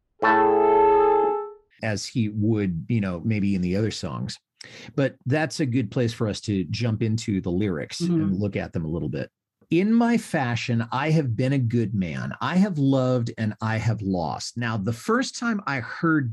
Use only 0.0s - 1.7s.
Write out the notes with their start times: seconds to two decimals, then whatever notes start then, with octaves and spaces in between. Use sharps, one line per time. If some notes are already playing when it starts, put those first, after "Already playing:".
0.22 A2 A3 G#4 A4 A5